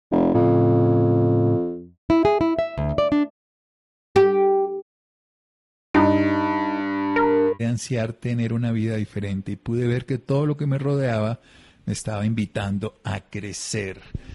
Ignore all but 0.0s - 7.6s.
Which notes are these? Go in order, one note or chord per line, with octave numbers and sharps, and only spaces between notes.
F1
F2 A2 C#3
E4
G#4
E4
E5
D2
D5
D4
G4
G2 D#4
A#4